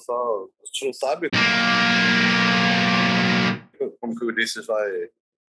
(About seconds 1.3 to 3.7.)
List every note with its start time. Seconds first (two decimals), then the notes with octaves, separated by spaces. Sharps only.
1.33 B1 A#3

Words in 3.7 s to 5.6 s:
como que o Ulisses vai,